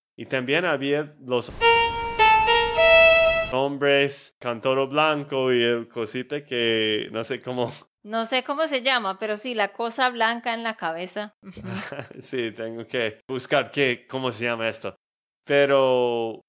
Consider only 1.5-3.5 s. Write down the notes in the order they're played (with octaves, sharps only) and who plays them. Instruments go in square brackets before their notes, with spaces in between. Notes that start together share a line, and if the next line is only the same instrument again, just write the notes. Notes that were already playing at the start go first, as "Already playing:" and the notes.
[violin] A#4
A4
A#4
E5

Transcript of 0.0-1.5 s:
Y también había los